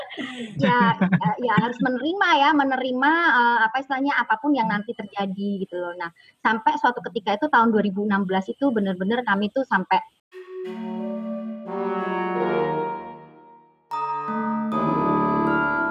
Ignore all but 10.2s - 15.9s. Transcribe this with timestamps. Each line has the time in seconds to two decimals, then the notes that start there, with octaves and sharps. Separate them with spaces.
10.33 F#4
10.65 F#3 A3
10.99 D5
11.67 F#3 G3 A#3
11.99 G#3 F4
12.36 D#2 A#4
13.91 D3 A#5 D#6
14.28 A3
14.72 D#2 A#2 D4 E4 D#6
14.87 D1
15.47 F6